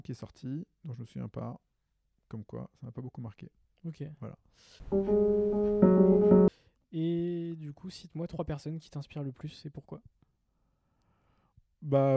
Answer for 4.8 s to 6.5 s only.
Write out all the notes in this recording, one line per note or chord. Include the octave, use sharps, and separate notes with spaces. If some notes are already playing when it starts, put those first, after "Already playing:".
G3
G#3
G#3
F#3
G3
G#3
G#3
F#3